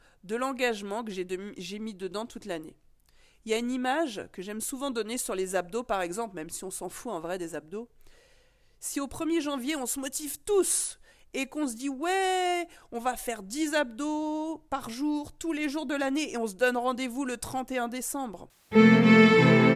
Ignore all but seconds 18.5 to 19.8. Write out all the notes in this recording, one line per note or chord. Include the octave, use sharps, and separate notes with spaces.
C3 F3 A3 A#3 A4
A3 A4
C3 E3 A3 C4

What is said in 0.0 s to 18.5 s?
de l'engagement que j'ai mis dedans toute l'année. Il y a une image que j'aime souvent donner sur les abdos, par exemple, même si on s'en fout en vrai des abdos. Si au 1er janvier, on se motive tous et qu'on se dit ouais, on va faire 10 abdos par jour, tous les jours de l'année, et on se donne rendez-vous le 31 décembre.